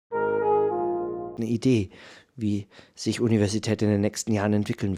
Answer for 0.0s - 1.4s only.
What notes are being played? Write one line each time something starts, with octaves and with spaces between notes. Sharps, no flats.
G#1 G#2 G#3 A#4
G#1 G#2 D#3 G#4
A#1 G#2 G#3 F4
A#1 G#2 G#3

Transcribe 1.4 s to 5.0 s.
eine Idee, wie sich Universität in den nächsten Jahren entwickeln